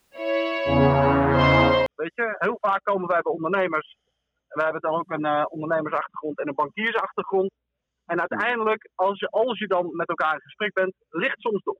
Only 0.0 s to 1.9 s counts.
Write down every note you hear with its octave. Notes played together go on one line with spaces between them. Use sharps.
E4 C#5
E2 C#3
D#4 C5 C6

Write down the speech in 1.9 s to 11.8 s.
weet je, heel vaak komen wij bij ondernemers. En wij hebben dan ook een eh, ondernemersachtergrond en een bankiersachtergrond. En uiteindelijk, als je, als je dan met elkaar in gesprek bent, ligt soms de